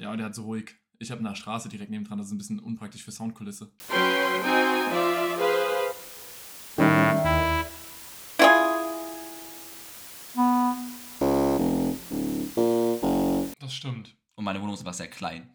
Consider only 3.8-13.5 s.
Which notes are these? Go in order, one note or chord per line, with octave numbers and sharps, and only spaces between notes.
F#3 C#4 B4 G5 C6
C4 D#4 F#4 G5 G#5
F3 F4 D5 E5
G#4 B4 C5 F5
A2 D#3 G3 C#4 D#4 A4 D5 E5
D#2 E4
E4 F4 G#4
B3
C#2
F1
D1
A#2
F#1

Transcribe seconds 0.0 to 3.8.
Ja, und der hat so ruhig. Ich habe eine Straße direkt nebendran, das ist ein bisschen unpraktisch für Soundkulisse.